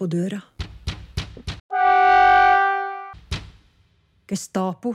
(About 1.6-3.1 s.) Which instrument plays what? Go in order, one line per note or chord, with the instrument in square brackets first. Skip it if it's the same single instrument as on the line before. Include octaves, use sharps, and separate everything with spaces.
[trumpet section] G4 [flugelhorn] F#5